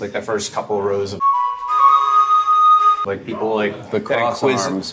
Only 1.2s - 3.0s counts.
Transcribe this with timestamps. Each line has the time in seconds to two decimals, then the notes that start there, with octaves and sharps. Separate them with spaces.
1.21 C#6
1.33 B5
1.69 D#6
1.79 C#6
1.89 D#6
2.79 D#6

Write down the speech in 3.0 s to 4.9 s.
like people like The cross quiz- arms.